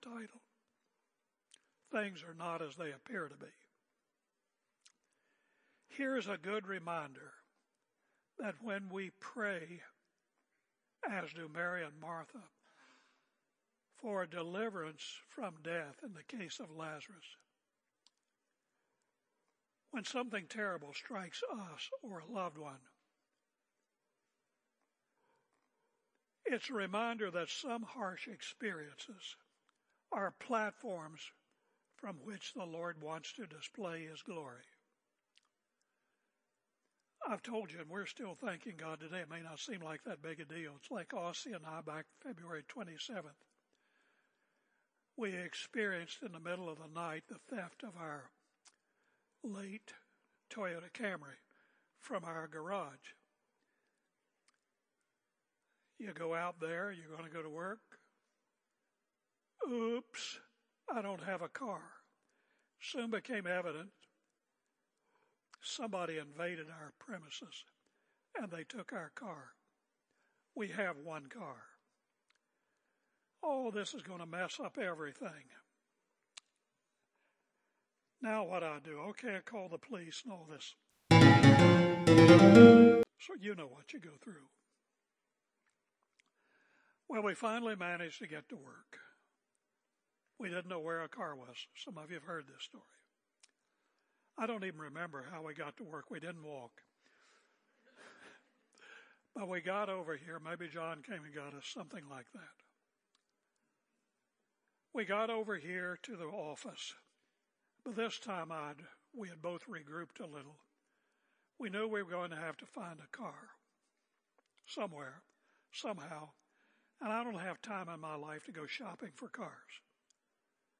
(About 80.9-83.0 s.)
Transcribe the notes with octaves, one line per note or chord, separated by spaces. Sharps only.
E3
C#3
C#3
F3
E3
E3
F3
G3
A#3